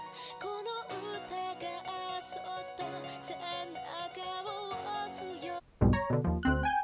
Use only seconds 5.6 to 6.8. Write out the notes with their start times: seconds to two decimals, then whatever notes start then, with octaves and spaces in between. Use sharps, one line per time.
5.81 B1 F2 G#2 B2 G3
5.93 C#5 A#5
6.10 B2 D3
6.24 D#2 F3
6.43 D2 C4 F#6
6.63 G5 G#5 G6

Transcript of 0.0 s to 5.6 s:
この歌がそっと背中を押すよ。